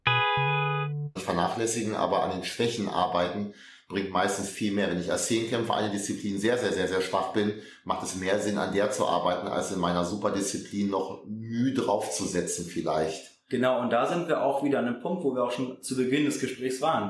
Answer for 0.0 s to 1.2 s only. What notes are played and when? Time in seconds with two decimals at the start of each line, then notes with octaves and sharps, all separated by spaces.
0.07 B2 G#4 B4
0.37 C#3
0.47 D3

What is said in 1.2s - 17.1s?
nicht vernachlässigen, aber an den Schwächen arbeiten, bringt meistens viel mehr. Wenn ich als Zehnkämpfer eine Disziplin sehr, sehr, sehr, sehr schwach bin, macht es mehr Sinn, an der zu arbeiten, als in meiner Superdisziplin noch Mühe draufzusetzen vielleicht. Genau, und da sind wir auch wieder an einem Punkt, wo wir auch schon zu Beginn des Gesprächs waren.